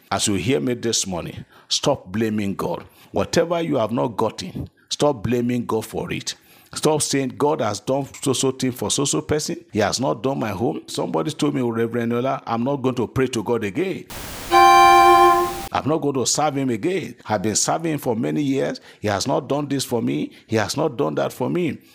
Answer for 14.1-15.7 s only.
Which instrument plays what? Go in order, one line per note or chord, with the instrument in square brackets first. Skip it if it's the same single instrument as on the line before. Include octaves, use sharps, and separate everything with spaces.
[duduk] F4 [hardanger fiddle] G5